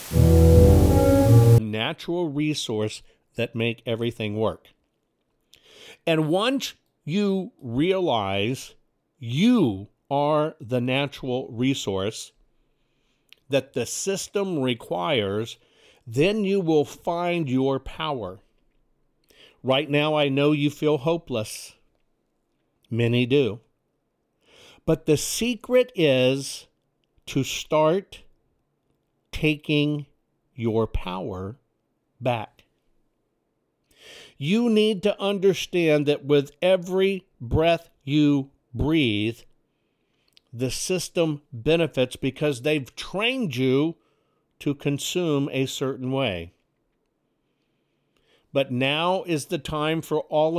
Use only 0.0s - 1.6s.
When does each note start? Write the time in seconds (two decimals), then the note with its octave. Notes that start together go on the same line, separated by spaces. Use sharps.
0.12 E2 B2
0.54 G1 E2
0.89 C#4
1.25 A#2